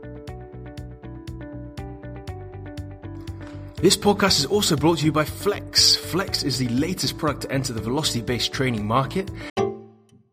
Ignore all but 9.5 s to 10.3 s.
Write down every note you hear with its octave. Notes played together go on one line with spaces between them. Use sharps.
A2 G#3 F4 G4 C#5 D6